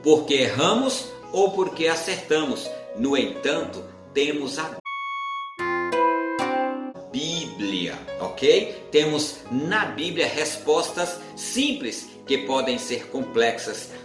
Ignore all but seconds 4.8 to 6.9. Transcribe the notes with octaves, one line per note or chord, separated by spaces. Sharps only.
C#6
F2 F4
E4 B4 C5
C4 D4 F#4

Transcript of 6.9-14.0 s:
Bíblia, ok? Temos na Bíblia respostas simples que podem ser complexas.